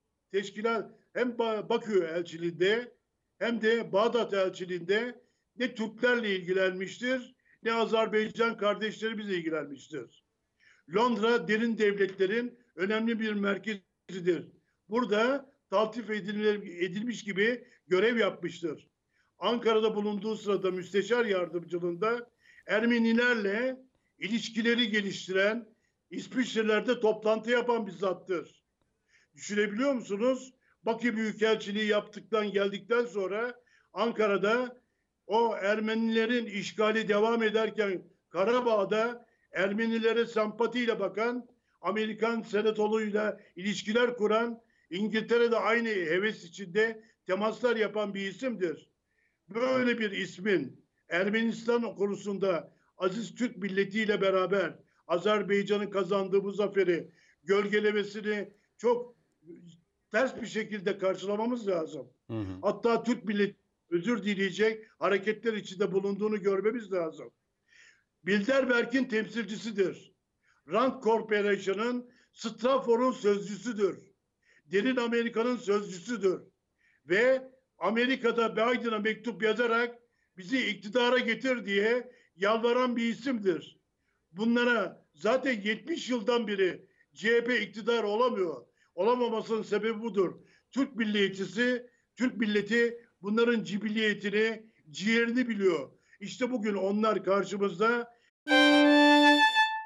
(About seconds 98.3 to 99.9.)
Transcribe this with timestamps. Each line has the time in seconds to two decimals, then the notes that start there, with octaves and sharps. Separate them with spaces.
98.49 D4 C5 G5
98.87 A5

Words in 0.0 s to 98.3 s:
teşkilat hem Bakü elçiliğinde hem de Bağdat elçiliğinde ne Türklerle ilgilenmiştir ne Azerbaycan kardeşlerimizle ilgilenmiştir. Londra derin devletlerin önemli bir merkezidir. Burada taltif edilmiş gibi görev yapmıştır. Ankara'da bulunduğu sırada müsteşar yardımcılığında Ermenilerle ilişkileri geliştiren, İsviçre'lerde toplantı yapan bir zattır. Düşünebiliyor musunuz? Bakü Büyükelçiliği yaptıktan geldikten sonra Ankara'da o Ermenilerin işgali devam ederken Karabağ'da Ermenilere sempatiyle bakan, Amerikan senatoluyla ilişkiler kuran, İngiltere'de aynı heves içinde temaslar yapan bir isimdir. Böyle bir ismin Ermenistan konusunda aziz Türk milletiyle beraber Azerbaycan'ın kazandığı bu zaferi gölgelemesini çok ters bir şekilde karşılamamız lazım. Hı hı. Hatta Türk milleti özür dileyecek hareketler içinde bulunduğunu görmemiz lazım. Bilderberg'in temsilcisidir. Rand Corporation'ın Stratfor'un sözcüsüdür. Derin Amerika'nın sözcüsüdür. Ve Amerika'da Biden'a mektup yazarak bizi iktidara getir diye yalvaran bir isimdir. Bunlara zaten 70 yıldan beri CHP iktidar olamıyor. Olamamasının sebebi budur. Türk milliyetçisi, Türk milleti bunların cibiliyetini, ciğerini biliyor. İşte bugün onlar karşımızda.